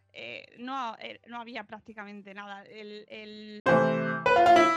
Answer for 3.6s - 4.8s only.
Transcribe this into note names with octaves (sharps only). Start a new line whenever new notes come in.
C3 E3 A3 C5
B4
F4
F4
E4